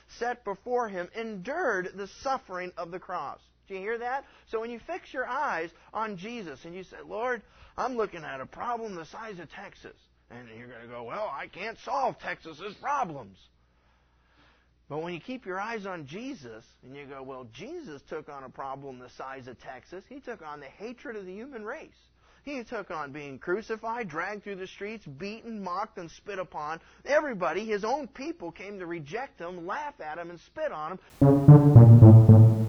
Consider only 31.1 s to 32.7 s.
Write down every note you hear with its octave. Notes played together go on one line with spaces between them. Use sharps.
C#3
D3
A#2
A2
A2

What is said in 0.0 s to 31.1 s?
set before him endured the suffering of the cross. Do you hear that? So when you fix your eyes on Jesus and you say, Lord, I'm looking at a problem the size of Texas. And you're going to go, well, I can't solve Texas's problems. But when you keep your eyes on Jesus and you go, well, Jesus took on a problem the size of Texas, he took on the hatred of the human race. He took on being crucified, dragged through the streets, beaten, mocked, and spit upon. Everybody, his own people, came to reject him, laugh at him, and spit on him.